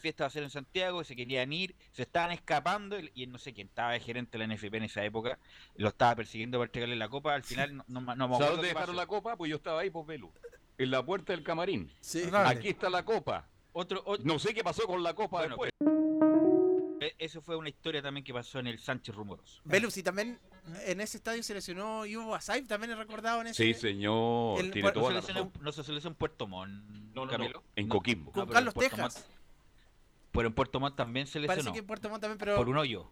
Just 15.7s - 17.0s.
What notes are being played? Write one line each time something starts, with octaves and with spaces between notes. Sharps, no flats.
D4
D#4
D#4
E4
F#4